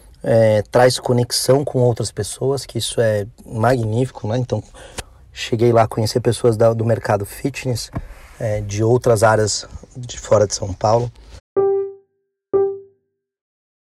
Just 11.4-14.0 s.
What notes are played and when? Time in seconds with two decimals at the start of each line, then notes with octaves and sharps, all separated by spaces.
11.57 G4
12.53 G4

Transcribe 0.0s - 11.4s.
é, traz conexão com outras pessoas, que isso é magnífico, né? Então, cheguei lá a conhecer pessoas da, do mercado fitness, é, de outras áreas de fora de São Paulo,